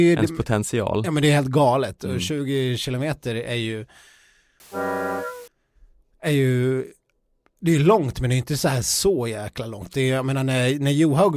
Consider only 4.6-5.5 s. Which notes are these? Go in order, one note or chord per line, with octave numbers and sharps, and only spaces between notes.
F#2 G3 G4 B4 C#5 D#5 F6